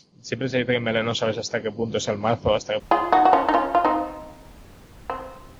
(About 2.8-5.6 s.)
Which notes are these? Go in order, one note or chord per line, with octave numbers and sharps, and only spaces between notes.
F4 G#4
D#4 F#4
F#4
C#4 F4
D#4
C#4 F4
F4
C4 D#4
C4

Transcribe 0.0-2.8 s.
Siempre se dice que en no sabes hasta qué punto es el mazo, hasta qué